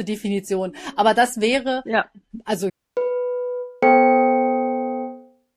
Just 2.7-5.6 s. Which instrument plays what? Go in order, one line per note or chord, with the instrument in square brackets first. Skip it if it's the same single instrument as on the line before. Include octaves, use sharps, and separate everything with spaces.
[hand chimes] B4
B3 A4 C5 G5 C#7